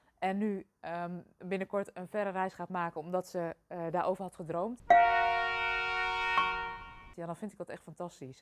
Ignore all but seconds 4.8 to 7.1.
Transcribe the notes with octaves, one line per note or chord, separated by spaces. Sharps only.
F#4 A#4 F5
C#6